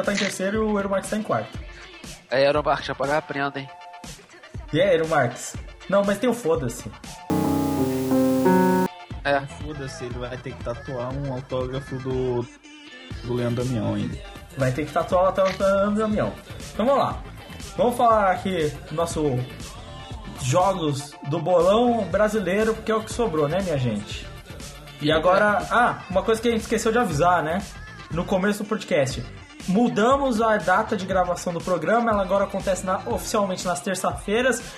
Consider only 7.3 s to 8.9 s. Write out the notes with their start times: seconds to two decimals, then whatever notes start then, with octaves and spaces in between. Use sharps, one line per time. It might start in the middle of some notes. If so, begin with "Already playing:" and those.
Already playing: F#2 D#3 A3
7.44 F#2
7.78 C3
8.11 C4
8.45 F#3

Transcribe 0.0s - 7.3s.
tá em terceiro e o Eromarx tá em quarto. É Aeromark, já pagar a prenda, hein? E aí, Eromarx? Não, mas tem o foda-se.